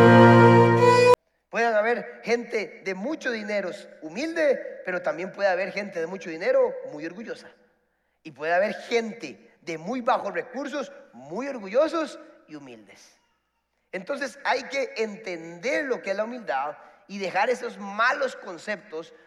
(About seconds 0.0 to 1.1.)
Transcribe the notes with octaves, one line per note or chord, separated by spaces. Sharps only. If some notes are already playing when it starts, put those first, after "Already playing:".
Already playing: A#2 F3 A#4
B4